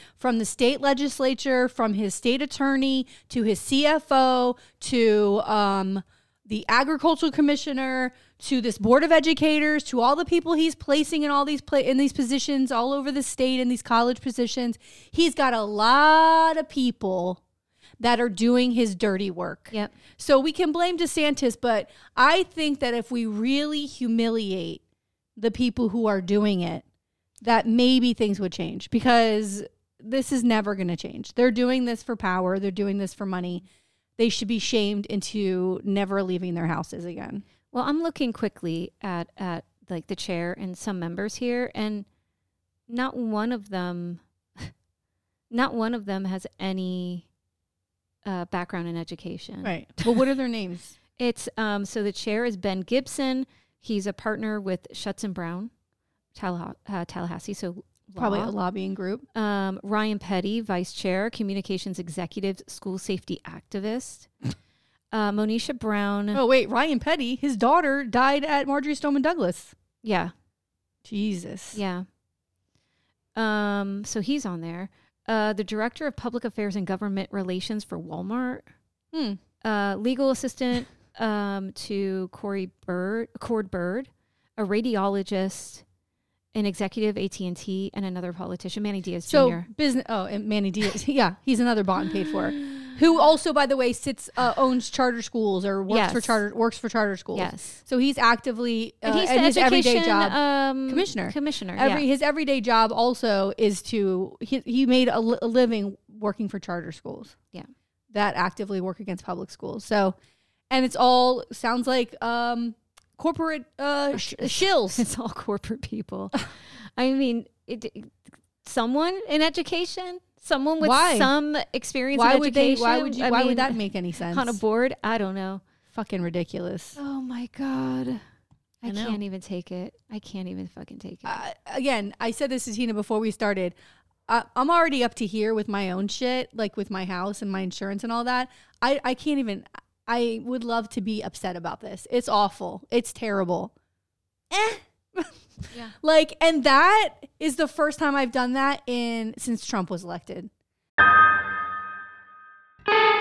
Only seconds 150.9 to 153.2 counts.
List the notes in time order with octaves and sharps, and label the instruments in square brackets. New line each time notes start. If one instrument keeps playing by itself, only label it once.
[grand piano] D#6 G6 A6
[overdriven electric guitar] G#4 A4